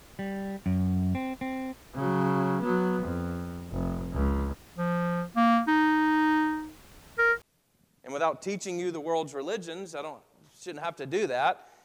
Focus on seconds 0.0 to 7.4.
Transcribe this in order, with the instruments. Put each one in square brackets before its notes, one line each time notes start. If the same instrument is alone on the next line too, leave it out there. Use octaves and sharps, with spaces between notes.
[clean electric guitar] G3
F#2
C4
C4
[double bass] C#3 F#3
F#3 B3
F2
F1
C#2
[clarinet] F3
A#3
D#4
A#4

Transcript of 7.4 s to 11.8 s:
And without teaching you the world's religions, I don't shouldn't have to do that.